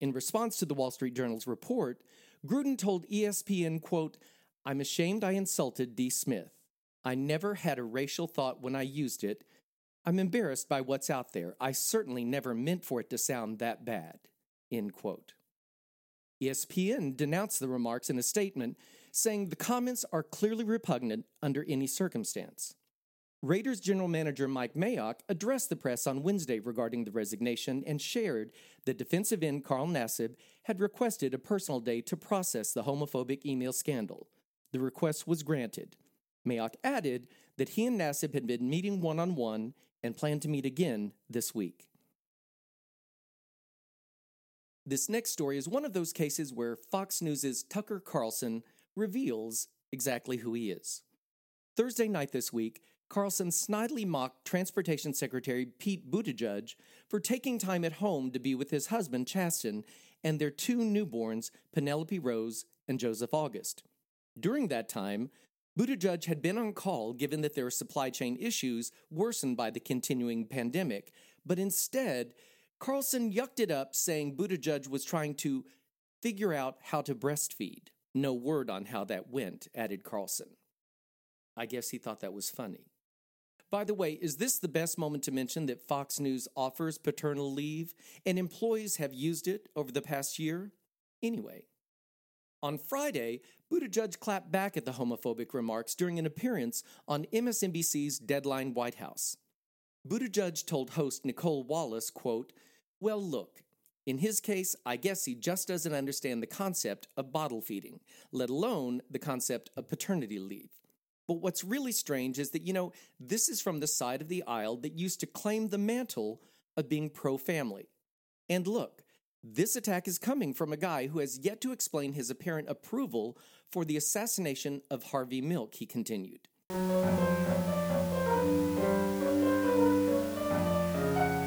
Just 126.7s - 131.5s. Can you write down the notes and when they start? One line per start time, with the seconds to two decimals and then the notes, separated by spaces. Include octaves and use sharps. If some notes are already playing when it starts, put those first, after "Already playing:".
Already playing: F#3
126.89 C#5
127.03 F2
127.18 C5
127.46 F2 C#5
127.68 D5
127.90 F2 C#5
128.12 C5
128.26 A#4
128.33 G2 B4
128.77 G3 C5
129.20 G2 C#5
129.42 C5
129.63 G2 B4
129.76 A#4
129.86 B4
130.07 A3 C#5
130.36 D5
130.51 F2
130.66 D5
130.94 C#3 D#5
131.16 F#5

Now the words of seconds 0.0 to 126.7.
In response to the Wall Street Journal's report, Gruden told ESPN, quote, I'm ashamed I insulted D. Smith. I never had a racial thought when I used it. I'm embarrassed by what's out there. I certainly never meant for it to sound that bad. End quote. ESPN denounced the remarks in a statement, saying the comments are clearly repugnant under any circumstance. Raiders general manager Mike Mayock addressed the press on Wednesday regarding the resignation and shared that defensive end Carl Nassib had requested a personal day to process the homophobic email scandal. The request was granted. Mayock added that he and Nassib had been meeting one on one and planned to meet again this week. This next story is one of those cases where Fox News' Tucker Carlson reveals exactly who he is. Thursday night this week, Carlson snidely mocked Transportation Secretary Pete Buttigieg for taking time at home to be with his husband, Chasten, and their two newborns, Penelope Rose and Joseph August. During that time, Buttigieg had been on call given that there their supply chain issues worsened by the continuing pandemic, but instead, Carlson yucked it up saying Buttigieg was trying to figure out how to breastfeed. No word on how that went, added Carlson. I guess he thought that was funny. By the way, is this the best moment to mention that Fox News offers paternal leave and employees have used it over the past year? Anyway, on Friday, Buttigieg clapped back at the homophobic remarks during an appearance on MSNBC's Deadline White House. Buttigieg told host Nicolle Wallace, quote, Well, look, in his case, I guess he just doesn't understand the concept of bottle feeding, let alone the concept of paternity leave. But what's really strange is that, you know, this is from the side of the aisle that used to claim the mantle of being pro family. And look, this attack is coming from a guy who has yet to explain his apparent approval for the assassination of Harvey Milk, he continued.